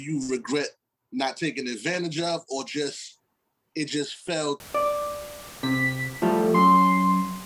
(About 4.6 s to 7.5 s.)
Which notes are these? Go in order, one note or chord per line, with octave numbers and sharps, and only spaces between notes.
D5
C3 B6
F3 G3 A3
F#2 C6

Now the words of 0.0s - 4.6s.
you regret not taking advantage of or just it just fell